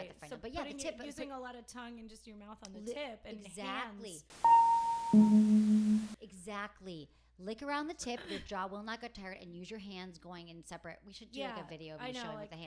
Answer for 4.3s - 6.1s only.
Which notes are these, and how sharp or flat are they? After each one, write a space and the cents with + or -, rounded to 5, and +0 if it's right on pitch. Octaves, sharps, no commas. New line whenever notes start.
A#5 -20
G#3 +45